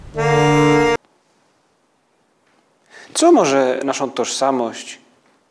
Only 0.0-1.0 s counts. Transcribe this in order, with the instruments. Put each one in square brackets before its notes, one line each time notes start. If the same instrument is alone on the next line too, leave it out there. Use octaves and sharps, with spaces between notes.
[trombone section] D3 [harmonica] A#3